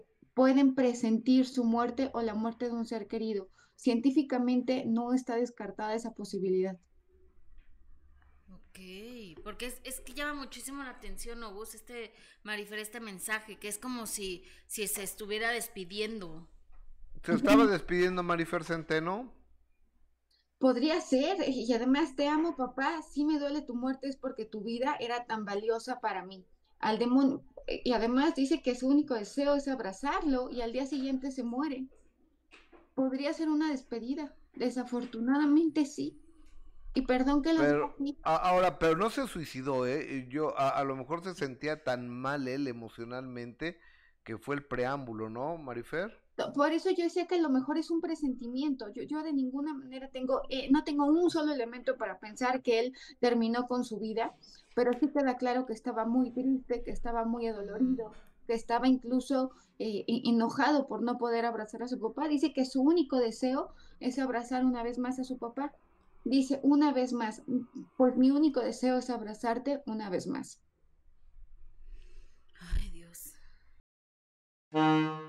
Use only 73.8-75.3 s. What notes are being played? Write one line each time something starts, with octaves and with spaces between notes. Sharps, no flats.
D#3